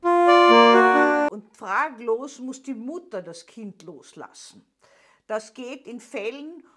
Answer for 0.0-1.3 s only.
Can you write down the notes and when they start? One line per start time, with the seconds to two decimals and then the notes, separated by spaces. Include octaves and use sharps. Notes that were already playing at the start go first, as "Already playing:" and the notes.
0.05 F4
0.27 D5
0.50 A#3
0.73 F#4
0.95 D4